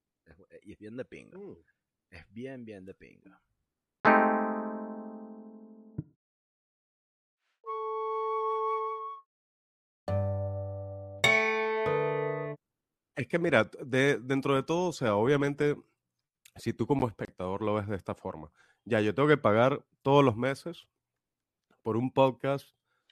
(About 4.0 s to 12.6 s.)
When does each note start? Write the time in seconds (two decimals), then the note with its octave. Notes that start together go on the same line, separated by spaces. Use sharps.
4.05 G#3 A3 C4 D#4 G4
7.67 A4 C#6
10.08 G2 D5 F#5
11.24 A3 E5 G5 C#7
11.86 D3 A#4 B4 D#6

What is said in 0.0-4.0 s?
Es- y es bien de pinga, Mm. es bien, bien de pinga.